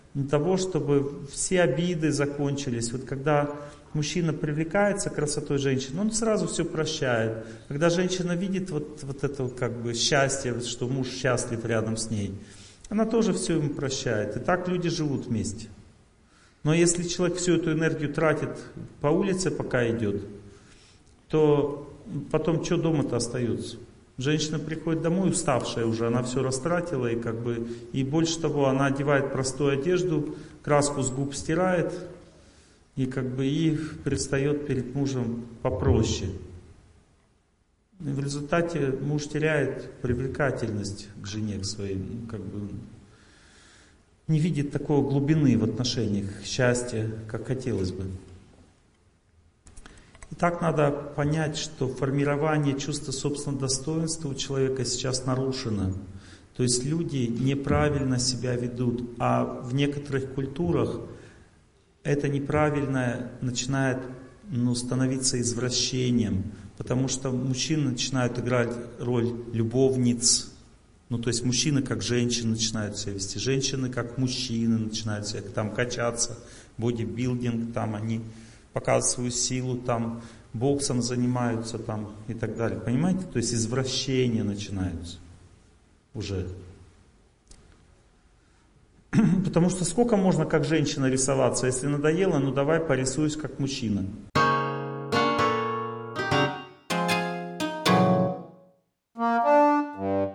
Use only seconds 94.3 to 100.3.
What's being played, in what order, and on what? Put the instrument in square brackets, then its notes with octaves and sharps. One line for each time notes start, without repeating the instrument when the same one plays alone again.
[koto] C#3 A#3 C#4 D#4 C5 C#5
A#3 C#4 D4 F4 F#5
A#2 A#3 F4 A4 B4 C#5
D#4 G4
C#3 F#3 C4 D4 G4 A#5
[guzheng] F3 G#3 C4
G#4 F5 G#5 A5
D#4
F2 A#2 C#3 E3 F#3
[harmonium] A#3
D4
G2